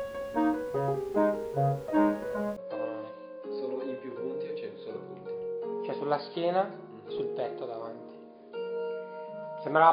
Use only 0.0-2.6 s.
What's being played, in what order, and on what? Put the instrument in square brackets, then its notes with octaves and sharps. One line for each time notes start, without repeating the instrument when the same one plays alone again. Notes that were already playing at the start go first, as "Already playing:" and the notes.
Already playing: [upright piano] C#5
C#5
[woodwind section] A#3 D#4 [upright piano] C#5
[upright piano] B4
[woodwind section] C#3 [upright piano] G#4
[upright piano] G#4
G4
[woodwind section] G#3 D#4 [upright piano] G#4
[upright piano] A#4
[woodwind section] C#3 [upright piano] B4
[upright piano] C#5
B4
D#5
[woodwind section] G#3 D#4 [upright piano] C#5
[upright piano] C#5
B4
[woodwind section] G#3 [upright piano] C#5